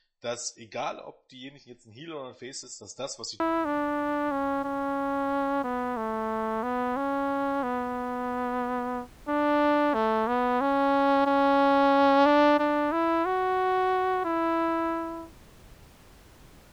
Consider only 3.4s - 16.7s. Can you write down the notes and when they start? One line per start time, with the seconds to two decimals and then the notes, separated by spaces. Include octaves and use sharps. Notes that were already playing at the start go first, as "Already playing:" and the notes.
Already playing: E4
3.65 D4
4.32 C#4
4.65 C#4
5.64 B3
5.97 A3
6.63 B3
6.97 C#4
7.63 B3
9.28 D4
9.94 A3
10.28 B3
10.61 C#4
11.27 C#4
12.26 D4
12.59 D4
12.92 E4
13.25 F#4
14.25 E4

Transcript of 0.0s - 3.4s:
dass egal ob diejenigen jetzt ein Heal oder ein Face ist, dass das, was sie